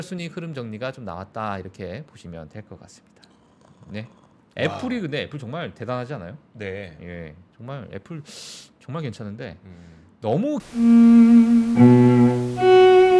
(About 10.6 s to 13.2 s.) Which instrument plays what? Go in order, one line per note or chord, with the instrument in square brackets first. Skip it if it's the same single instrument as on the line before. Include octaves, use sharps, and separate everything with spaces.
[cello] A#3
B2
F#4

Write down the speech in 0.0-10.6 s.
순이익 흐름 정리가 좀 나왔다 이렇게 보시면 될것 같습니다. 네. 애플이 근데 애플 정말 대단하지 않아요? 네. 예, 정말 애플 정말 괜찮은데 음. 너무